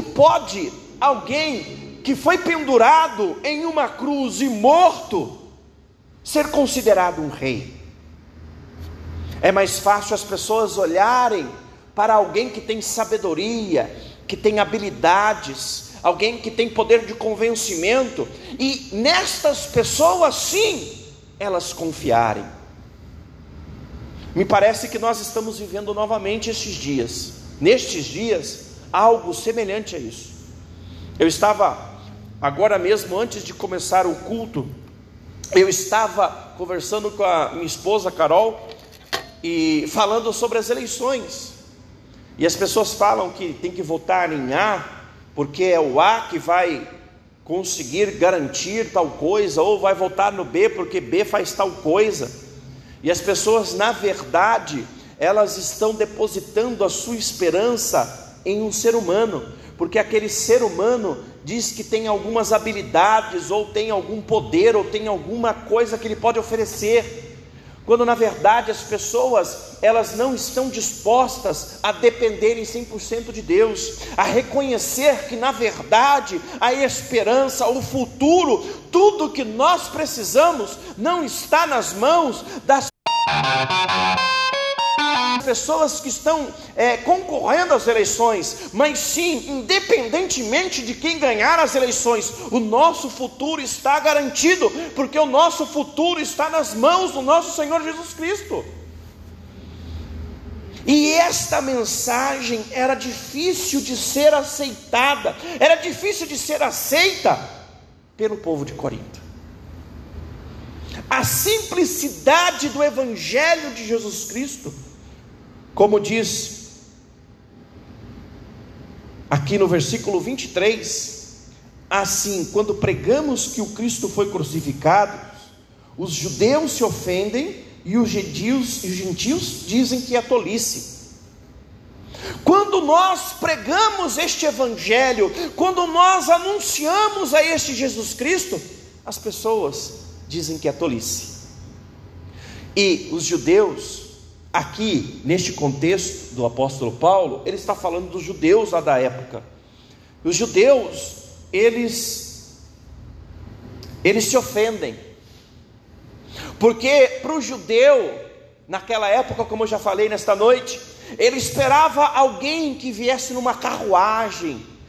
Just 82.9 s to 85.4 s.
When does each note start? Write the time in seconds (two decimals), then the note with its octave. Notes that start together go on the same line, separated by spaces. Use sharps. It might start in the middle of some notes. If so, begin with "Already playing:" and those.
83.07 A#5
83.27 D2
83.44 C3
83.70 F#3
83.89 F#2
84.17 C5
84.53 C#5
84.79 A#5
84.98 D4
85.16 B3